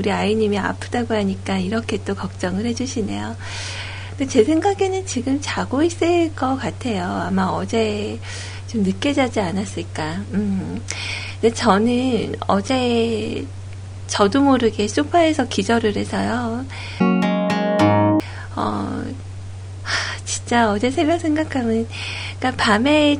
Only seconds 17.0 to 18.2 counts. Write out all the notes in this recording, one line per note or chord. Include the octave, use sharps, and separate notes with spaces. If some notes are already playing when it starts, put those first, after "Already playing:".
Already playing: F#3 A#3 C#4
G#3
G#3
G#2